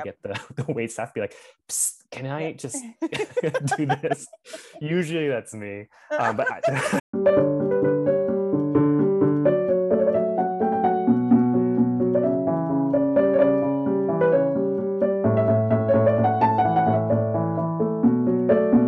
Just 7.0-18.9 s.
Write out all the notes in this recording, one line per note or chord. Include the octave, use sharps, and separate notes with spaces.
G3
D5
D3 C#5
G3
B4
D3 B4
G3 C#5
G3
D3
D3
G3
D3
F#3 D5
F#3 C#5
A3 D5
C#5
D5
F#3 E5
F#3 F#5
A3 G5
G5
F#3 F#5
B2
B2
F#3
B2
F#3
D5
C#3 E5
E3
C#3
C#3 D5
G3 D5
C#5
C#3 D5
C#3
G3
E3
B4
C#3 C#5
G3
G3
G3 D5
A2
E5
A2
A2 E5
C#5
A2
D5
A2
F#5
A2 A5
F#5
E3
F#5
A2
E5
A2 D5
E3
E3
A3
B2
F#3
A3 D5
B2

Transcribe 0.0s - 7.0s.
get the the wait staff be like, can I Yep. just do this? Usually that's me. Um, but